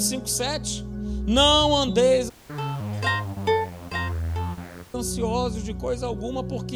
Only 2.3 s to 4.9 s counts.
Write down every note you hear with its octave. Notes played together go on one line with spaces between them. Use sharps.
D3
C#3 A4
G#2
G2 C5 F5 A#5
G#2
G2
G2
F#2 A4
F2
F2 C5 F5 A#5
E2
F2 A4
F2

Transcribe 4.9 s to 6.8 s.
ansiosos de coisa alguma, porque